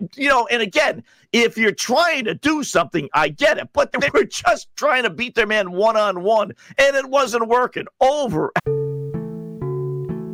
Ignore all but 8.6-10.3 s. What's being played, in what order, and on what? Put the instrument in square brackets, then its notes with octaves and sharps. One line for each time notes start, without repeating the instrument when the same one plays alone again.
[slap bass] C#3 [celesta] A4
[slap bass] E3 A3
[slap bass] C#3 [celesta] F#4
[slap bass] E3 A3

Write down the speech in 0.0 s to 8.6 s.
you know, and again, if you're trying to do something, I get it, but they were just trying to beat their man one on one, and it wasn't working over